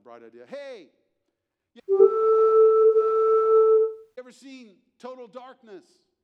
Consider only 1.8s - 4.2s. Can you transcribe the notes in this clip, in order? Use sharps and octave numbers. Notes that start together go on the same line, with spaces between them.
G4
A4
A4